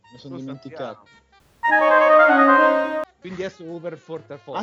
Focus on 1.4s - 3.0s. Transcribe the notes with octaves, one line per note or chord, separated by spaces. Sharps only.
A#5
D#4 G#5
C#5
C5
C#5
D#5
F5
C#4 F#5
D#5
C5
D#4